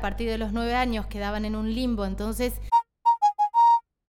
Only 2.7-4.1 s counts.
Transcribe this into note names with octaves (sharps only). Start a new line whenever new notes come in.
A#5
A#5
G#5
G#5
A#5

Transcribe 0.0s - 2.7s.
partir de los nueve años, quedaban en un limbo, entonces